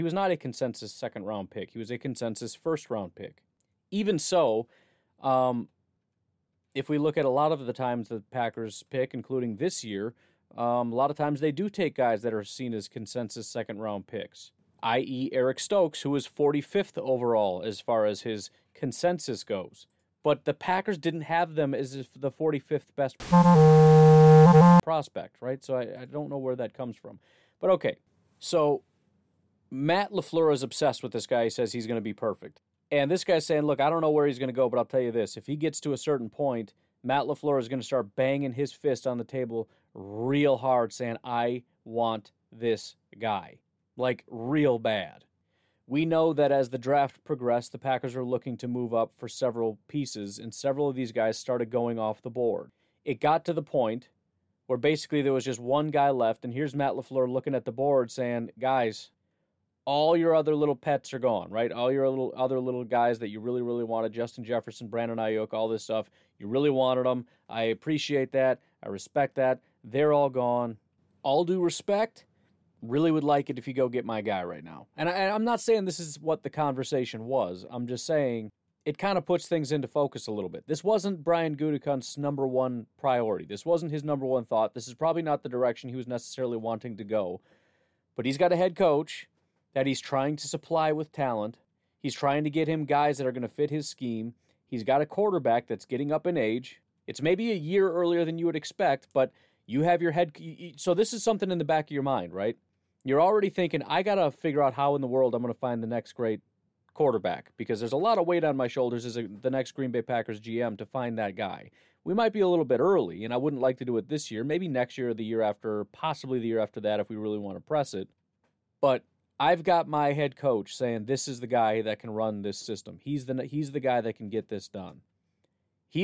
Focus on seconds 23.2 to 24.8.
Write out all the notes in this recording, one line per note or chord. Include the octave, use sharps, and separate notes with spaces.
F3
F3
D#3
F3
D#3
F3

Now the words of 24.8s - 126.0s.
prospect, right? So I, I don't know where that comes from. But okay, so Matt LaFleur is obsessed with this guy. He says he's going to be perfect. And this guy's saying, look, I don't know where he's going to go, but I'll tell you this. If he gets to a certain point, Matt LaFleur is going to start banging his fist on the table real hard, saying, I want this guy. Like, real bad. We know that as the draft progressed, the Packers were looking to move up for several pieces, and several of these guys started going off the board. It got to the point where basically there was just one guy left, and here's Matt LaFleur looking at the board saying, Guys, all your other little pets are gone, right? All your little other little guys that you really, really wanted, Justin Jefferson, Brandon Aiyuk, all this stuff, you really wanted them. I appreciate that. I respect that. They're all gone. All due respect, Really would like it if you go get my guy right now. And I, am not saying this is what the conversation was. I'm just saying it kind of puts things into focus a little bit. This wasn't Brian Gutekunst's number one priority. This wasn't his number one thought. This is probably not the direction he was necessarily wanting to go. But he's got a head coach that he's trying to supply with talent. He's trying to get him guys that are going to fit his scheme. He's got a quarterback that's getting up in age. It's maybe a year earlier than you would expect, but you have your head. So this is something in the back of your mind, right? you're already thinking, I got to figure out how in the world I'm going to find the next great quarterback because there's a lot of weight on my shoulders as a, the next Green Bay Packers GM to find that guy. We might be a little bit early, and I wouldn't like to do it this year. Maybe next year or the year after, possibly the year after that if we really want to press it. But I've got my head coach saying this is the guy that can run this system. He's the he's the guy that can get this done. He